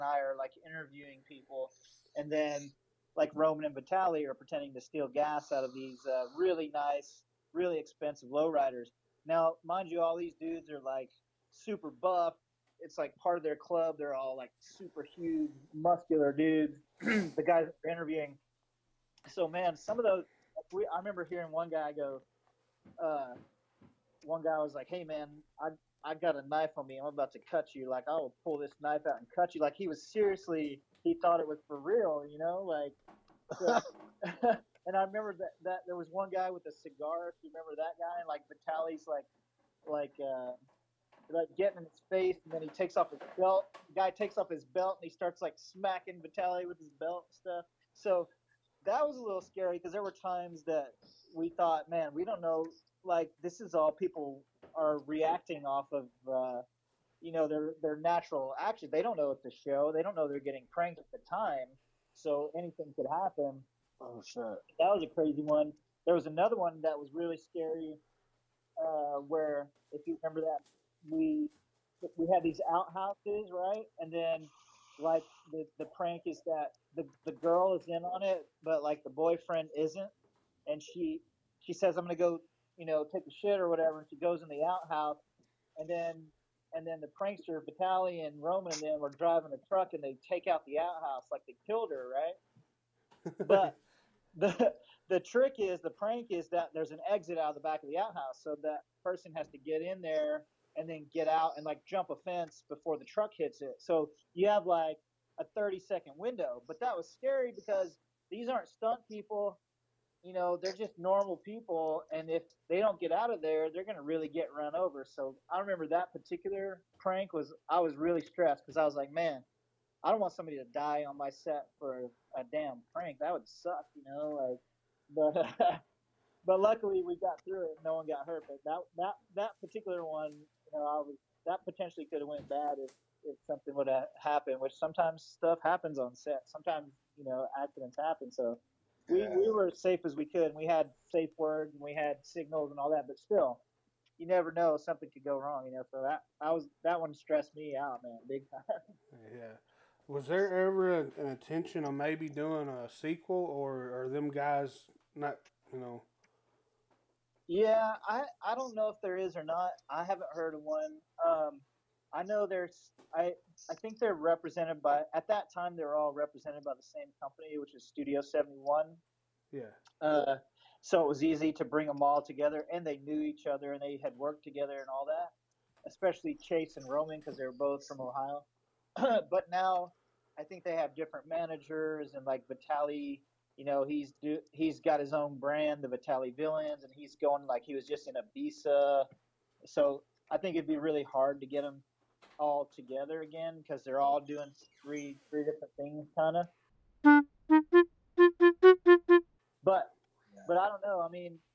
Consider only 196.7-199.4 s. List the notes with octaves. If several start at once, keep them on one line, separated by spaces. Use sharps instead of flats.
D4
D#4
F4
F4
F4
F#4
F4
F4